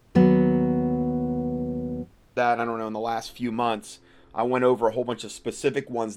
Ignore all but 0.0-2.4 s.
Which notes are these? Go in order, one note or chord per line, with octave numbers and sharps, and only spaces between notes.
D#2 F#3 B3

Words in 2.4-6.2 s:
that I don't know in the last few months. I went over a whole bunch of specific ones